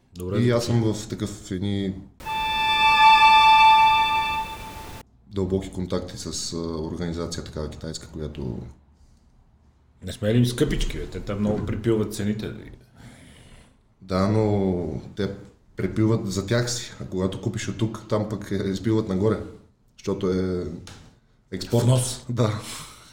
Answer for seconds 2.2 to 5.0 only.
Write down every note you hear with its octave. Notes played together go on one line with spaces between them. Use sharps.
A5 D6